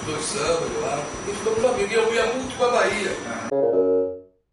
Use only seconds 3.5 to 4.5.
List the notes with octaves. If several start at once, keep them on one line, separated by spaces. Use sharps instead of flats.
C#3
A#2
F#2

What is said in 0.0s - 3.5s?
dois sambas lá, e ficamos amigos. E eu ia muito pra Bahia.